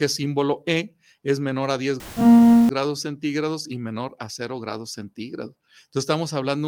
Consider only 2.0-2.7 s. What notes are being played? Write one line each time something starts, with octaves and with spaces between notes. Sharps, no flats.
A#3